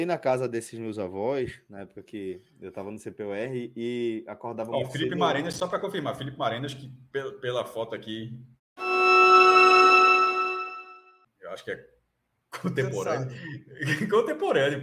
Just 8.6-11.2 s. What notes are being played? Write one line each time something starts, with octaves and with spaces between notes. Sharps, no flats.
F#4 E6